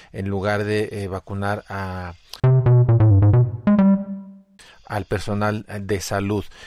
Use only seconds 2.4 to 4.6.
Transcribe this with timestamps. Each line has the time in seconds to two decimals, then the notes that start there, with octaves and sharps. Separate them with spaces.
2.44 C3
2.66 B2
2.89 A#2
3.00 A2
3.11 G2
3.22 G#2
3.33 B2
3.67 G#3
3.78 G3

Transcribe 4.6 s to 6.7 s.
al personal de salud.